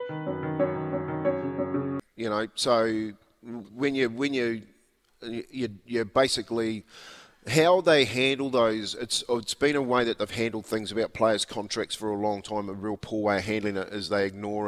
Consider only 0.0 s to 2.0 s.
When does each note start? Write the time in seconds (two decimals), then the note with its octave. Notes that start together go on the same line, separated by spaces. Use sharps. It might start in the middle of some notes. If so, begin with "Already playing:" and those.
Already playing: B4
0.09 D#3
0.26 F#2
0.43 D#3
0.59 F#2 C#5
0.75 D#3
0.93 F#2
1.08 D#3
1.25 F#2 C#5
1.41 C#3
1.58 F#2
1.74 C#3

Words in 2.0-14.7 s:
you know, so when you when you you you basically how they handle those it's it's been a way that they've handled things about players contracts for a long time a real poor way of handling it is they ignore